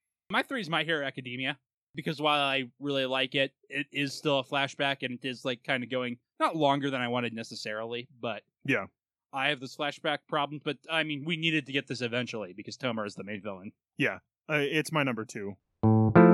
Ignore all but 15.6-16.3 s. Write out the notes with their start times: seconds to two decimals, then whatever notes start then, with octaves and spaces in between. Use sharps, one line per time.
15.83 A2
16.15 F3 A3 E4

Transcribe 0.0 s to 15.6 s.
My three is My Hero Academia because while I really like it, it is still a flashback and it is like kind of going not longer than I wanted necessarily, but Yeah. I have this flashback problem. But I mean, we needed to get this eventually because Tomura is the main villain. Uh, it's my number two.